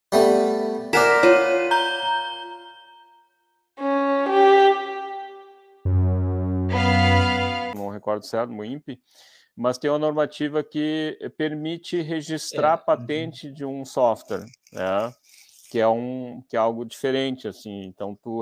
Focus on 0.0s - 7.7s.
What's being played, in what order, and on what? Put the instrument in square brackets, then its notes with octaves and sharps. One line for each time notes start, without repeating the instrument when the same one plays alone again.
[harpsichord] G3 A3 B3
[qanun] A#4 C5 [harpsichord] D5 F#5 G#5 [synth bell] B6 E7
[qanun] F4 [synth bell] C#5 D#7
[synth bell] A#5 G6 G7
[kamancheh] C#4
G4
[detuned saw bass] F#2
[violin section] B3 F5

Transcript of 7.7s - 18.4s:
não recordo certo, o INPE, mas tem uma normativa que permite registrar é. patente uhum. de um software, né? que é um que é algo diferente assim. Então tu